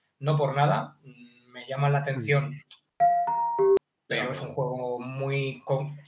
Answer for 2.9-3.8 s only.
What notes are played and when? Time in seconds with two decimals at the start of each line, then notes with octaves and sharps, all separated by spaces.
3.00 F5
3.27 A#5
3.59 G4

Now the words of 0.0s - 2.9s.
no por nada, mm, me llaman la atención, mm.